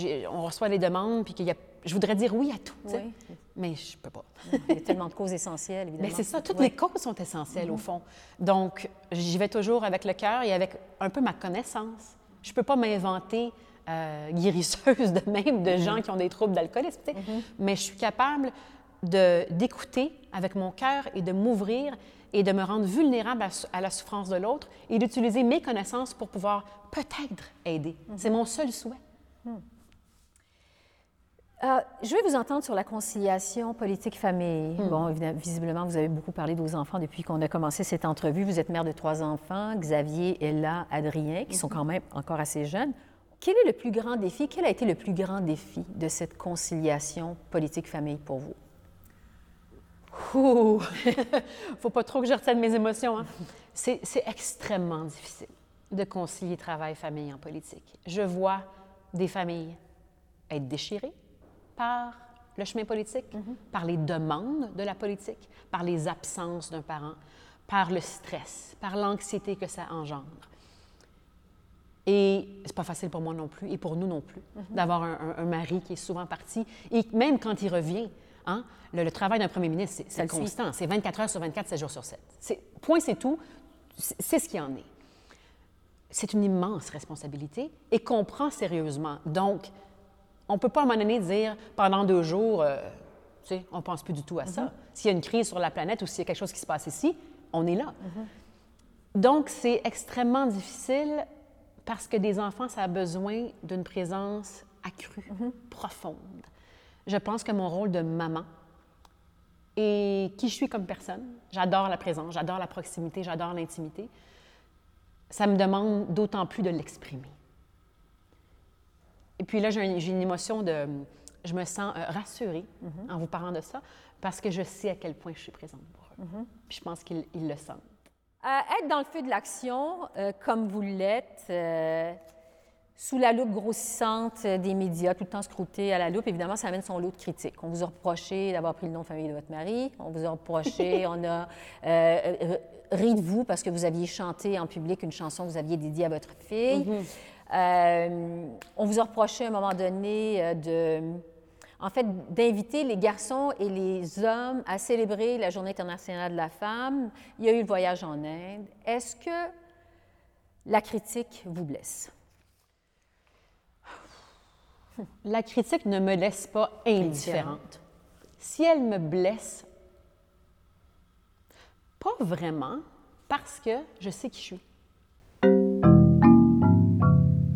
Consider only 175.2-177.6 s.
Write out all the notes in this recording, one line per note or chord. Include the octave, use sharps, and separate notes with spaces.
G3 C4 G4 C5
F2 C3 E3 G#3 E4
F3 A#3 C#4 E4
G#2 F3 C4
F2 C#3 F3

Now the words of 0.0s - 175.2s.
on reçoit les demandes, puis qu'il y a je voudrais dire oui à tout, mais je peux pas. Il y a tellement de causes essentielles, évidemment. Mais c'est ça, toutes les causes sont essentielles, au mm-hmm. fond. Donc, j'y vais toujours avec le cœur et avec un peu ma connaissance. Je peux pas m'inventer euh, guérisseuse de même de mm-hmm. gens qui ont des troubles d'alcoolisme, mais je suis capable d'écouter avec mon cœur et de m'ouvrir et de me rendre vulnérable à, la souffrance de l'autre et d'utiliser mes connaissances pour pouvoir peut-être aider. C'est mon seul souhait. Mm. Euh, je vais vous entendre sur la conciliation politique-famille. Hmm. Bon, visiblement, vous avez beaucoup parlé de vos enfants depuis qu'on a commencé cette entrevue. Vous êtes mère de trois enfants, Xavier, Ella, Adrien, qui sont hmm. quand même encore assez jeunes. Quel est le plus grand défi? Quel a été le plus grand défi de cette conciliation politique-famille pour vous? Ouh! Faut pas trop que je retienne mes émotions. Hein? C'est extrêmement difficile de concilier travail, famille en politique. Je vois des familles être déchirées, par le chemin politique, mhm. par les demandes de la politique, par les absences d'un parent, par le stress, par l'anxiété que ça engendre. Et c'est pas facile pour moi non plus, et pour nous non plus, mhm. d'avoir un, mari qui est souvent parti, et même quand il revient, hein, le, travail d'un premier ministre, c'est constant, c'est 24 heures sur 24, 7 jours sur 7. Point, c'est tout, c'est ce qui en est. C'est une immense responsabilité et qu'on prend sérieusement. Donc, on ne peut pas à un moment donné dire pendant deux jours, euh, tu sais, on ne pense plus du tout à ça. Mhm. S'il y a une crise sur la planète ou s'il y a quelque chose qui se passe ici, on est là. Mhm. Donc, c'est extrêmement difficile parce que des enfants, ça a besoin d'une présence accrue, mhm. profonde. Je pense que mon rôle de maman et qui je suis comme personne, j'adore la présence, j'adore la proximité, j'adore l'intimité, ça me demande d'autant plus de l'exprimer. Et puis là, j'ai une, émotion de. Je me sens euh, rassurée en vous parlant de ça parce que je sais à quel point je suis présente pour eux. Mhm. Puis je pense qu'ils le sentent. être dans le feu de l'action, euh, comme vous l'êtes, euh, sous la loupe grossissante des médias, tout le temps scruté à la loupe, évidemment, ça amène son lot de critiques. On vous a reproché d'avoir pris le nom de famille de votre mari. On vous a reproché, on a ri de vous parce que vous aviez chanté en public une chanson que vous aviez dédiée à votre fille. Mhm. Euh, on vous a reproché à un moment donné euh, de, en fait, d'inviter les garçons et les hommes à célébrer la Journée internationale de la femme. Il y a eu le voyage en Inde. Est-ce que la critique vous blesse? La critique ne me laisse pas indifférente. Si elle me blesse, pas vraiment, parce que je sais qui je suis.